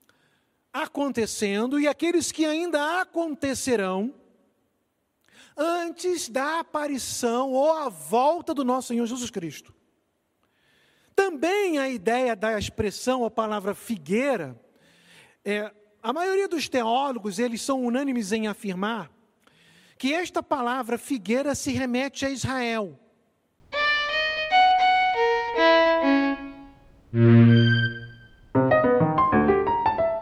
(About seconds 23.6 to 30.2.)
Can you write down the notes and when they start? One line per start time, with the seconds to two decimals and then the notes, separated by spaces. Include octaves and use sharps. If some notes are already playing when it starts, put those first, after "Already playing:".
23.73 D5
24.11 D#5
24.51 F#5
24.80 F#5
25.15 A#4
25.56 E4
26.02 C#4
27.12 A#2
27.46 G6
28.55 C3
28.71 D#5
28.84 B3
29.00 D#3
29.18 C6
29.32 D2
29.48 G4
29.67 A#5
29.86 A5
29.98 E5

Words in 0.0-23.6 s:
acontecendo e aqueles que ainda acontecerão antes da aparição ou a volta do nosso Senhor Jesus Cristo. Também a ideia da expressão, a palavra figueira, é, a maioria dos teólogos, eles são unânimes em afirmar que esta palavra figueira se remete a Israel.